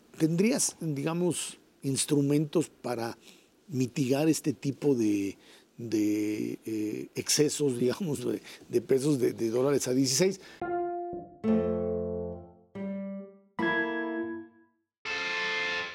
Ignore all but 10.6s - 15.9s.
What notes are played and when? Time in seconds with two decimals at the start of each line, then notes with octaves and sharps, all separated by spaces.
10.61 F4
11.44 F2 A3
12.75 G3
13.59 A#3 E4 A4 B5 G#6
15.06 A4 C5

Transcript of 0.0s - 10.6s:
¿tendrías, digamos, instrumentos para mitigar este tipo de, de eh, excesos, digamos, de, pesos de, dólares a 16,